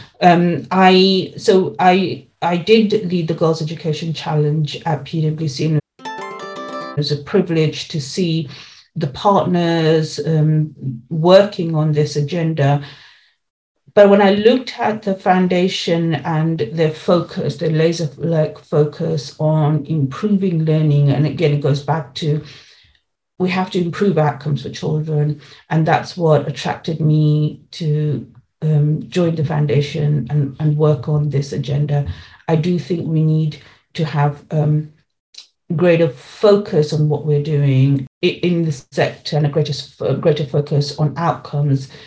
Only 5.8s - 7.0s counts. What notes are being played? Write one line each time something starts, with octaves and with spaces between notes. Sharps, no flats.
C4
A3 A5
G3 C6
A3
G3 D5
C4 E4 D5
C4 E4 D5
C4 E4